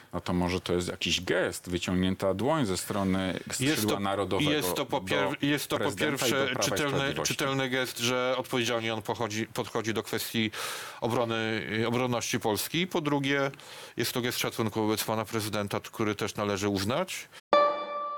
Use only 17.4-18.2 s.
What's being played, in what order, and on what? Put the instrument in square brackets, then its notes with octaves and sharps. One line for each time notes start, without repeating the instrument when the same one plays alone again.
[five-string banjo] D5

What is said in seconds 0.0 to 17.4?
No to może to jest jakiś gest, wyciągnięta dłoń ze strony skrzydła Jest to, narodowego. jest to po, pier, jest to po pierwsze czytelny, czytelny gest, że odpowiedzialnie on pochodzi, podchodzi do kwestii obrony, y, obronności Polski. Po drugie, jest to gest szacunku wobec pana prezydenta, który też należy uznać.